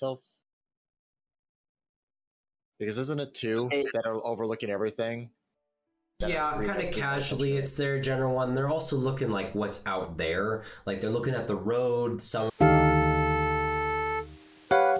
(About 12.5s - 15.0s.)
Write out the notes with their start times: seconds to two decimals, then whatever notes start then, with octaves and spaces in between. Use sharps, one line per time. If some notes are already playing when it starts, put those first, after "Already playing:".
12.61 D2 D#3 D4 D#4 G4 A4 F5
14.71 G4 B4 C#5 F5 F#5